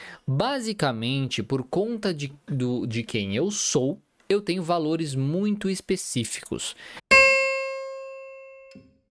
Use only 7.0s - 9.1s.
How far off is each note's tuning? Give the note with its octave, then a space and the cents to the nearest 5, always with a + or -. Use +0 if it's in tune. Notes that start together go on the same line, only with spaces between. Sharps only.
C5 +40